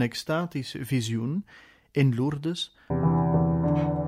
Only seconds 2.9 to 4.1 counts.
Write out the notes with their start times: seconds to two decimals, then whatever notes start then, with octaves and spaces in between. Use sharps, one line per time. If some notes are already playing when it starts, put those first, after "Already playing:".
Already playing: E2 C3
3.03 E3
3.34 E2
3.64 D3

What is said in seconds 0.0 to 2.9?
extatisch visioen in Lourdes